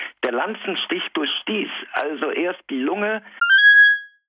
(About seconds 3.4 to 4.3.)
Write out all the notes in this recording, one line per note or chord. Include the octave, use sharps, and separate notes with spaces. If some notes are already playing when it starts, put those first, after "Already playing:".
F6
G6
G#6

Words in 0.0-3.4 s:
Der Lanzenstich durchstieß also erst die Lunge,